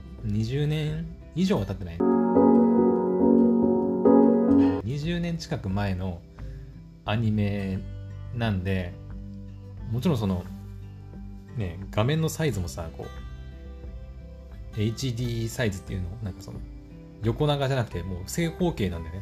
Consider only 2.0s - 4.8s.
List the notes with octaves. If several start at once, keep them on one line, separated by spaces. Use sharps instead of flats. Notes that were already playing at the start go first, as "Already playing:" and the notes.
Already playing: F#3 A#3 C#4 G#4
A#3 C#4 G#4 B4
F#3
A#3 C#4 G#4 B4
F#3
A#3 C#4 G#4 B4
F#2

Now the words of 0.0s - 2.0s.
20年以上は経ってない。